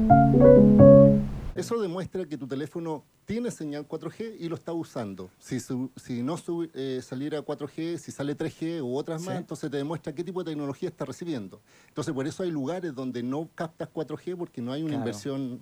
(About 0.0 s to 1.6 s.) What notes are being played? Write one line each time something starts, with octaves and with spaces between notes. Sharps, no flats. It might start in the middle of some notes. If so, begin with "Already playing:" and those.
Already playing: A3
C#3 F5
B3
C#5
B4
G#3
C#3 C#5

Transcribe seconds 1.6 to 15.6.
Eso demuestra que tu teléfono tiene señal 4G y lo está usando. Si, si no eh, saliera 4G, si sale 3G u otras más, entonces te demuestra qué tipo de tecnología está recibiendo. Entonces por eso hay lugares donde no captas 4G porque no hay una inversión...